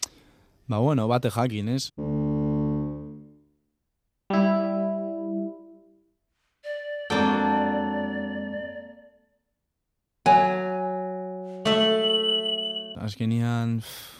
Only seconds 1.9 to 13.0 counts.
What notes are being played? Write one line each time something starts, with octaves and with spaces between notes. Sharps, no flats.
D2
G3 E4
D5
F2 F#3 G#3 A#3 C4 D4 A4 G5
F#3 G#5
A3 E5 F#7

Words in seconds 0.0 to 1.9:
Ba, bueno, bate jakin, ez?